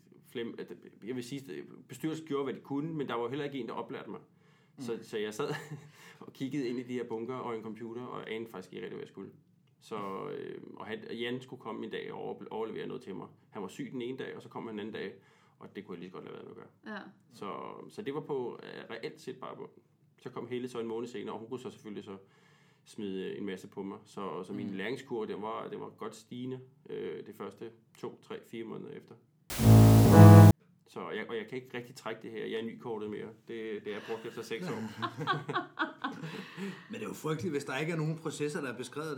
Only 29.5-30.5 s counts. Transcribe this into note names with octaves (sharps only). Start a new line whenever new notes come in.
A1
G#2 E3